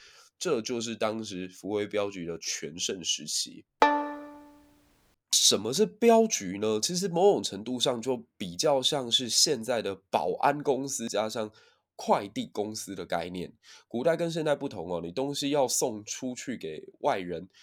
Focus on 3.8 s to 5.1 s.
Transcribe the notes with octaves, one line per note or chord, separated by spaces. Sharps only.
D4